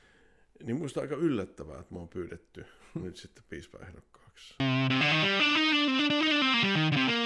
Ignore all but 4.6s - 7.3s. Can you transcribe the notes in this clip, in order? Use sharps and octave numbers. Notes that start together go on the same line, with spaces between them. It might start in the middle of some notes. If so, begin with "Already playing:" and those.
Already playing: C3
C3
D3
D#3
G3
D4
D#4
D4
C4
D4
D4
D#4
D4
C4
A#3
G3
D#3
D3
C3
A#3